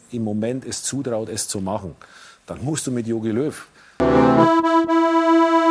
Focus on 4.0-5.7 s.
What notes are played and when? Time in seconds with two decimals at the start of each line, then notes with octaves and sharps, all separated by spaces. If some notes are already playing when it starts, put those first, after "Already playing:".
Already playing: D2 C3 E3
4.13 C4
4.37 E4
4.63 E4
4.88 E4